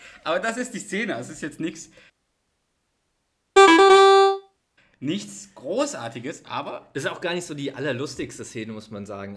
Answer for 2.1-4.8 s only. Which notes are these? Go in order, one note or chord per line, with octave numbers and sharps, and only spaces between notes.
G4
E4
G4
G4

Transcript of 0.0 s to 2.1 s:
Aber das ist die Szene. Es ist jetzt nichts,